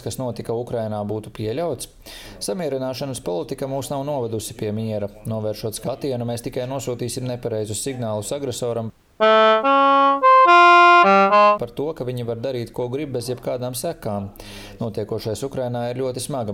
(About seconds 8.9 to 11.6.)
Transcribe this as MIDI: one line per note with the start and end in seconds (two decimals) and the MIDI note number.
9.21 9.56 57
9.64 10.13 61
10.23 10.43 72
10.47 11.01 65
11.04 11.25 55
11.31 11.50 56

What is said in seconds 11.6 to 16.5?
par to, ka viņi var darīt, ko grib bez jebkādām sekām. Notiekošais Ukrainā ir ļoti smaga